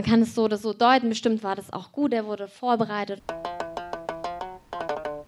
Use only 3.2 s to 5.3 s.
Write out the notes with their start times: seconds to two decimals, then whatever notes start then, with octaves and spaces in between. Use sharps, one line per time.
3.29 E3
3.45 F3
3.60 E3
3.77 F3
3.93 E3
4.09 E3
4.24 F3
4.41 F#3
4.73 F3
4.81 E3
4.89 D3
4.96 D#3
5.05 D3